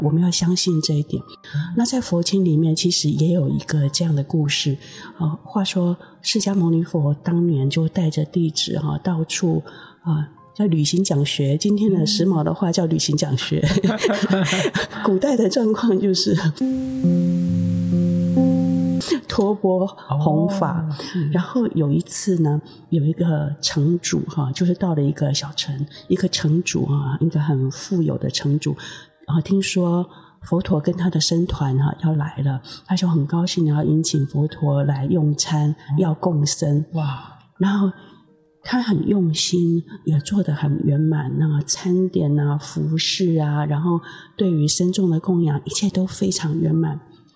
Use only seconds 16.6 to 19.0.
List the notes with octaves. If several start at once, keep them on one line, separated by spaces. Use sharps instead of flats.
C4
F3
G#2
F3
C4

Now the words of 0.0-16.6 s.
我们要相信这一点。那在佛经里面，其实也有一个这样的故事。啊，话说释迦牟尼佛当年就带着弟子哈到处啊。叫旅行讲学，今天的时髦的话叫旅行讲学。古代的状况就是